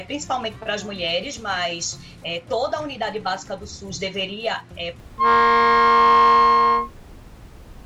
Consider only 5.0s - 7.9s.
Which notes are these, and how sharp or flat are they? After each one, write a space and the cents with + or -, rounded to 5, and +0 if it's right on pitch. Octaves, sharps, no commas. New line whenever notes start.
A#3 +0 C6 +40